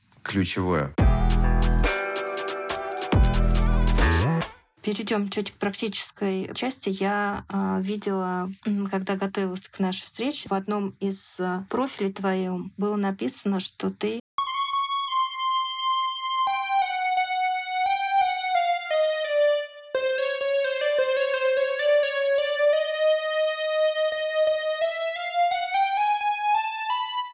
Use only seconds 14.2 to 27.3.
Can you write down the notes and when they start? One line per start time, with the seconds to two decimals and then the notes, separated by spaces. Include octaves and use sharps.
14.38 C#6
14.47 C6
14.54 C#6
14.73 C#6
15.08 C6
16.47 G5
16.82 F#5
17.17 F#5
17.86 G5
18.21 F#5
18.55 F5
18.91 D#5
19.24 D5
19.95 C5
20.18 C#5
20.41 C#5
20.64 C5
20.81 D5
20.98 C5
21.17 C#5
21.34 C5
21.57 C#5
21.79 D5
22.03 C#5
22.38 D5
22.73 D#5
24.12 D#5
24.47 D#5
24.81 E5
25.16 F5
25.51 F#5
25.74 G5
25.97 G#5
26.21 G#5
26.54 A5
26.90 B5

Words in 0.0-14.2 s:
ключевое. Перейдем чуть к практической части. Я э, видела, когда готовилась к нашей встрече, в одном из э, профилей твоем было написано, что ты